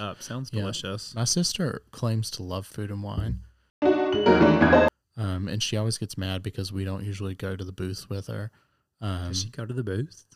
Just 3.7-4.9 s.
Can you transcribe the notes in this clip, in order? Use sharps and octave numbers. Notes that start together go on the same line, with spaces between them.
D4 D#4 F#4
G#3 F#7
E2 F#3 D#4 A#4
D#3 E3 A3 D4
E2 B3 D4 E4 G#6
C5 D#5 A5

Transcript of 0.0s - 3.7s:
up. Sounds Yeah. delicious. My sister claims to love food and wine,